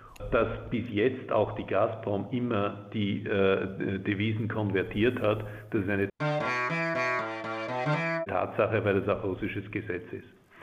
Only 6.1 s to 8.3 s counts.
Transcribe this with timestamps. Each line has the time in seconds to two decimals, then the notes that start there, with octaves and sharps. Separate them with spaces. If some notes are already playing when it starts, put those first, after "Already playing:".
6.20 D3
6.40 A2
6.45 B2
6.70 E3
6.95 B2
7.19 A2
7.44 A2
7.68 B2
7.86 D3
7.93 E3